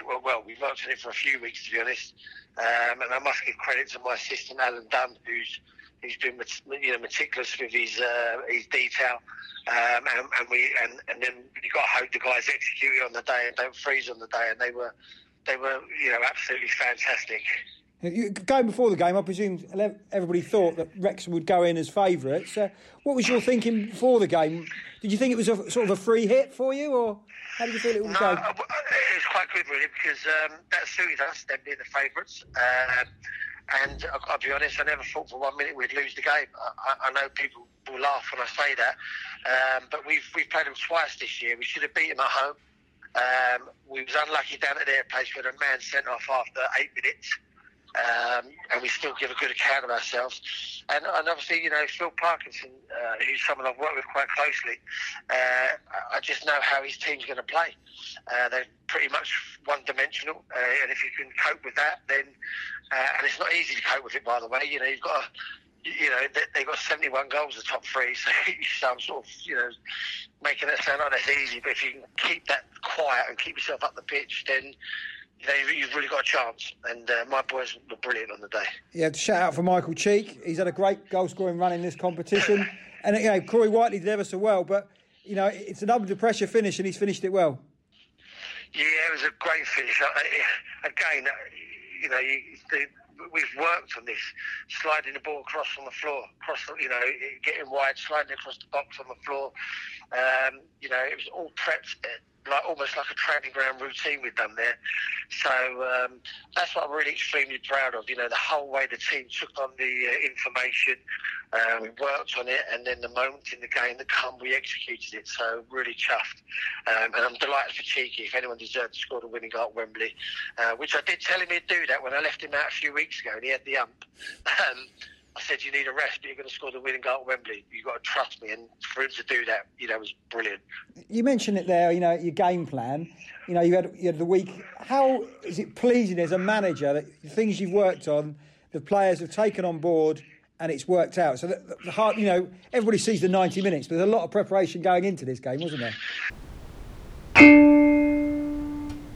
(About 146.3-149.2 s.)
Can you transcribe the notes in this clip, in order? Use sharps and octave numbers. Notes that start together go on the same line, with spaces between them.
D4 C7 C#7 D#7 E7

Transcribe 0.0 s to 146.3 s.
Well, well, we worked on it for a few weeks, to be honest. Um, and I must give credit to my assistant Alan Dunn, who's who's been you know meticulous with his uh, his detail. Um, and, and we and, and then you got to hope the guys execute on the day and don't freeze on the day. And they were they were you know absolutely fantastic. Going before the game, I presume everybody thought that Wrexham would go in as favourites. Uh, what was your thinking before the game? Did you think it was a sort of a free hit for you, or how did you feel it would No, go? uh, it was quite good really because um, that suited us, them being the favourites. Um, and I- I'll be honest, I never thought for one minute we'd lose the game. I, I- I know people will laugh when I say that, um, but we've we've played them twice this year. We should have beat them at home. Um, we was unlucky down at their place. Had a man sent off after eight minutes. Um, and we still give a good account of ourselves. And, and obviously, you know, Phil Parkinson, uh, who's someone I've worked with quite closely, uh, I- I just know how his team's going to play. Uh, they're pretty much one-dimensional, uh, and if you can cope with that, then uh, and it's not easy to cope with it. By the way, you know, you've got to, you know, they, they've got 71 goals, the top three. So, I'm sort of, you know, making it sound like that's easy. But if you can keep that quiet and keep yourself up the pitch, then you know, you've really got a chance. And uh, my boys were brilliant on the day. Yeah, shout out for Michael Cheek. He's had a great goal scoring run in this competition, and you know Corey Whiteley did ever so well. But you know it's an under pressure finish, and he's finished it well. Yeah, it was a great finish. Again, you know, you, the, we've worked on this, sliding the ball across on the floor, across, the- you know, getting wide, sliding across the box on the floor. Um, you know, it was all prepped like almost like a training ground routine we've done there. So um, that's what I'm really extremely proud of. You know, the whole way the team took on the uh, information, uh, we worked on it, and then the moment in the game that come, we executed it. So really chuffed, um, and I'm delighted for Cheeky. If anyone deserved to score the winning goal at Wembley, uh, which I did tell him he'd do that when I left him out a few weeks ago, and he had the ump. Um, I said, you need a rest, but you're going to score the winning goal at Wembley. You've got to trust me. And for him to do that, you know, was brilliant. You mentioned it there, you know, your game plan. You know, you had, you had the week. How is it pleasing as a manager that the things you've worked on, the players have taken on board and it's worked out? So the, the heart, you know, everybody sees the 90 minutes, but there's a lot of preparation going into this game, wasn't there?